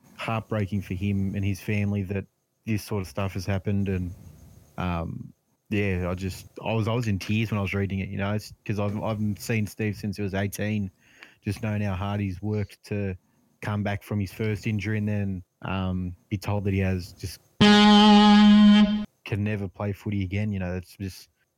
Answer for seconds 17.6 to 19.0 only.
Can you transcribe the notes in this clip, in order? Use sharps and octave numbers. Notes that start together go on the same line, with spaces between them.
G#3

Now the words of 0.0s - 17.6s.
heartbreaking for him and his family that this sort of stuff has happened. And um, yeah, I just I was I was in tears when I was reading it. You know, because I've I've seen Steve since he was 18. Just knowing how hard he's worked to come back from his first injury and then um, be told that he has just